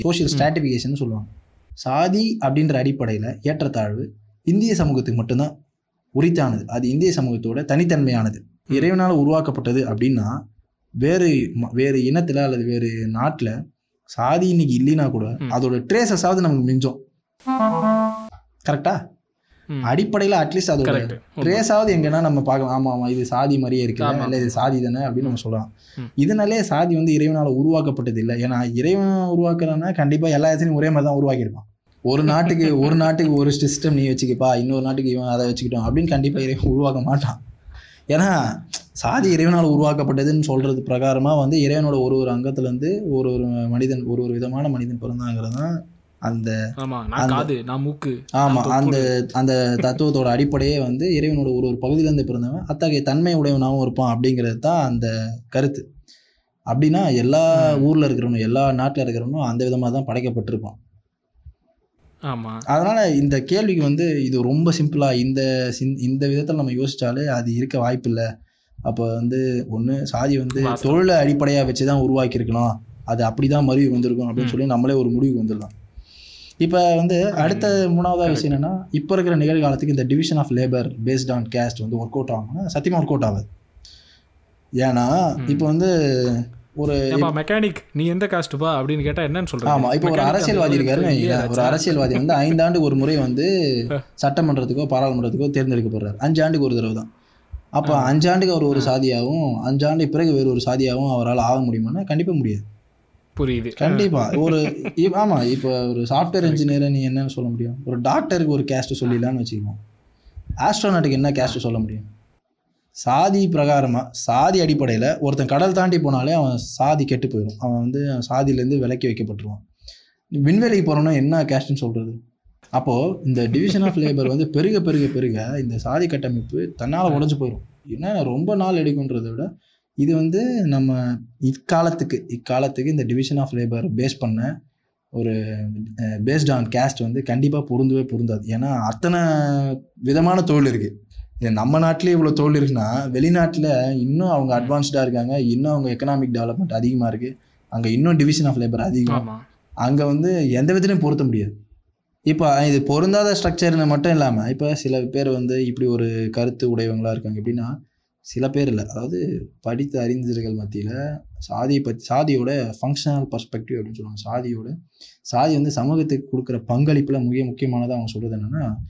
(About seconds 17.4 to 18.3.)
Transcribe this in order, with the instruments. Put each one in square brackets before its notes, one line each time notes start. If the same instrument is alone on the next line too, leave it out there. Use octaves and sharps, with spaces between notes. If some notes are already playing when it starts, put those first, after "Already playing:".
[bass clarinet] C4
A3
E3
A3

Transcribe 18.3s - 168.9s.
கரெக்டா அடிப்படையில அட்லீஸ்ட் அதோட ட்ரேஸாவது எங்கன்னா நம்ம பார்க்கலாம். ஆமா ஆமா இது சாதி மாதிரியே இருக்கு. இல்ல இது சாதி தானே அப்படின்னு நம்ம சொல்லலாம். இதனாலே சாதி வந்து இறைவனால உருவாக்கப்பட்டது இல்லை. ஏன்னா இறைவன் உருவாக்குறான்னா கண்டிப்பா எல்லா இடத்துலையும் ஒரே மாதிரி தான் உருவாக்கியிருப்பான். ஒரு நாட்டுக்கு ஒரு நாட்டுக்கு ஒரு சிஸ்டம் நீ வச்சுக்கப்பா இன்னொரு நாட்டுக்கு இவன் அதை வச்சுக்கிட்டோம் அப்படின்னு கண்டிப்பா இறைவன் உருவாக்க மாட்டான். ஏன்னா சாதி இறைவனால் உருவாக்கப்பட்டதுன்னு சொல்றது பிரகாரமா வந்து இறைவனோட ஒரு ஒரு அங்கத்துல இருந்து ஒரு ஒரு மனிதன் ஒரு ஒரு விதமான மனிதன் பிறந்தாங்கிறது தான் அந்த ஆமா நான் அந்த- அந்த தத்துவத்தோட அடிப்படையே வந்து இறைவனோட ஒரு ஒரு பகுதியிலேருந்து பிறந்தவன் அத்தகைய தன்மை உடையவனாகவும் இருப்பான் அப்படிங்கிறது தான் அந்த கருத்து. அப்படின்னா எல்லா ஊர்ல இருக்கிறவனும் எல்லா நாட்டுல இருக்கிறவனும் அந்த விதமா தான் படைக்கப்பட்டிருப்பான். ஆமா. அதனால இந்த கேள்விக்கு வந்து இது ரொம்ப சிம்பிளா இந்த இந்த விதத்தில் நம்ம யோசிச்சாலே அது இருக்க வாய்ப்பு இல்லை அப்போ வந்து ஒன்று சாதி வந்து. தொழிலை அடிப்படையாக வச்சு தான் உருவாக்கியிருக்கணும் அது அப்படிதான் மருவி வந்திருக்கும் அப்படின்னு சொல்லி நம்மளே ஒரு முடிவுக்கு வந்துடலாம். இப்போ வந்து அடுத்த மூணாவதா விஷயம் என்னன்னா இப்போ இருக்கிற நிகழ்காலத்துக்கு இந்த division of labour based on caste வந்து ஒர்க் அவுட் ஆகும்னா சத்தியமா ஒர்க் அவுட் ஆகாது. ஏன்னா இப்போ வந்து ஒரு மெக்கானிக் நீ எந்த காஸ்ட்டுப்பா அப்படின்னு கேட்டா என்னன்னு சொல்றீங்க? ஆமா இப்போ ஒரு அரசியல்வாதி வைங்களேன். ஒரு? அரசியல்வாதி வந்து ஐந்தாண்டுக்கு ஒரு முறை வந்து சட்டமன்றத்துக்கோ பாராளுமன்றத்துக்கோ தேர்ந்தெடுக்கப்படுறாரு அஞ்சு ஆண்டுக்கு ஒரு தடவை தான். அப்போ அஞ்சாண்டுக்கு அவர் ஒரு சாதியாகவும் அஞ்சாண்டு பிறகு வேறு ஒரு சாதியாகவும் அவரால் ஆக முடியுமான்னா கண்டிப்பா முடியாது. புரியுது. கண்டிப்பா. ஒரு ஆமா இப்போ ஒரு சாஃப்ட்வேர் இன்ஜினியரை நீ என்னன்னு சொல்ல முடியும். ஒரு டாக்டருக்கு ஒரு கேஸ்ட் சொல்லிடலாம்னு வச்சுக்கோங்க. ஆஸ்ட்ரோநாட்டுக்கு என்ன கேஸ்ட் சொல்ல முடியும்? சாதி பிரகாரமாக சாதி அடிப்படையில் ஒருத்தன் கடல் தாண்டி போனாலே அவன் சாதி கெட்டு போயிடும். அவன் வந்து சாதியிலேருந்து விலக்கி வைக்கப்பட்டுருவான். விண்வெளிக்கு போகிறோன்னா என்ன கேஸ்ட்னு சொல்கிறது அப்போது இந்த டிவிஷன் ஆஃப் லேபர் வந்து பெருக பெருக பெருக இந்த சாதி கட்டமைப்பு தன்னால் உடஞ்சி போயிடும் ஏன்னா ரொம்ப நாள் எடுக்குன்றதை விட இது வந்து நம்ம இக்காலத்துக்கு இக்காலத்துக்கு இந்த டிவிஷன் ஆஃப் லேபர் பேஸ் பண்ண ஒரு பேஸ்ட் ஆன் கேஸ்ட் வந்து கண்டிப்பாக பொருந்தவே பொருந்தாது. ஏன்னா அத்தனை விதமான தொழில் இருக்குது நம்ம நாட்டிலே இவ்வளோ தொழில் இருக்குன்னா வெளிநாட்டில் இன்னும் அவங்க அட்வான்ஸ்டாக இருக்காங்க. இன்னும் அவங்க எக்கனாமிக் டெவலப்மெண்ட் அதிகமாக இருக்குது அங்கே இன்னும் டிவிஷன் ஆஃப் லேபர் அதிகம் ஆமாம் அங்கே வந்து எந்த விதத்துலையும் பொருத்த முடியாது. இப்போ இது பொருந்தாத ஸ்ட்ரக்சர்னு மட்டும் இல்லாமல் இப்போ சில பேர் வந்து இப்படி ஒரு கருத்து உடையவங்களா இருக்காங்க. எப்படின்னா சில பேர் இல்லை. அதாவது படித்த அறிஞர்கள் மத்தியில் சாதியை பற்றி சாதியோட ஃபங்க்ஷனல் பர்ஸ்பெக்டிவ் அப்படின்னு சொல்லுவாங்க. சாதியோட சாதி வந்து சமூகத்துக்கு கொடுக்குற பங்களிப்பில் மிக முக்கியமானதாக அவங்க சொல்கிறது என்னென்னா